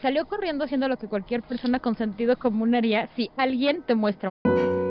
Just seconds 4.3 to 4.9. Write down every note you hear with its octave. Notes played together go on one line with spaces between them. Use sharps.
F#2 F#3 B4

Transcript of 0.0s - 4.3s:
Salió corriendo haciendo lo que cualquier persona con sentido común haría si alguien te muestra